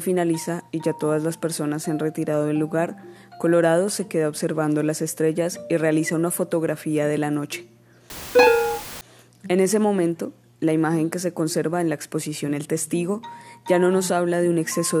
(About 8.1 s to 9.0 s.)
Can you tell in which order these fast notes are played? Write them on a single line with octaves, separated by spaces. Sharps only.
B4 G#5 A5 A#4